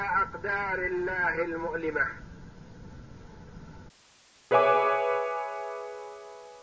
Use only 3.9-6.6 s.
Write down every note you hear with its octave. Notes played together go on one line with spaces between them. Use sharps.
G#4 B4 C#5 E5 G#5 D6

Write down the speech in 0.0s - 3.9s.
أقدار الله المؤلمة.